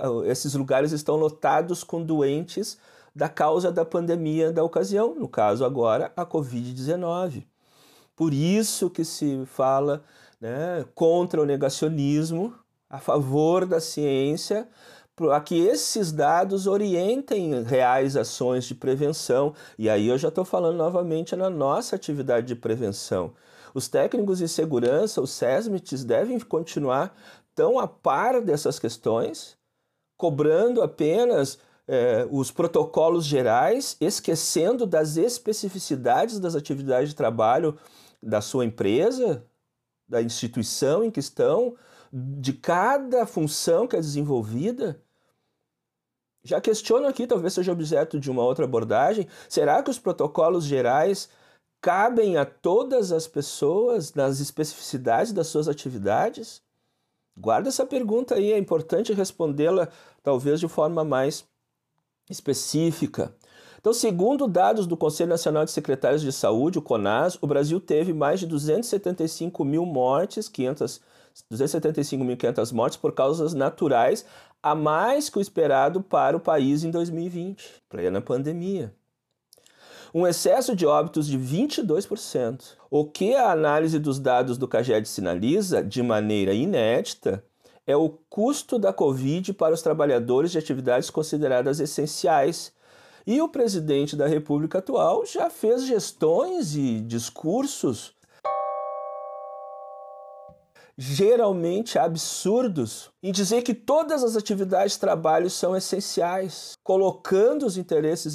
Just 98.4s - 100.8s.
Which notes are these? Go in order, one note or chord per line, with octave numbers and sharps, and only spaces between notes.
C5 D5 D#5 G5 C#6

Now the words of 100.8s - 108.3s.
geralmente absurdos em dizer que todas as atividades de trabalho são essenciais, colocando os interesses